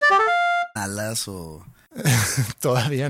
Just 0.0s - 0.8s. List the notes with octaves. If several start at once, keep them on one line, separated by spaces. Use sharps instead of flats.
D5
G4
A4
F5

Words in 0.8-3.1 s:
alas o Todavía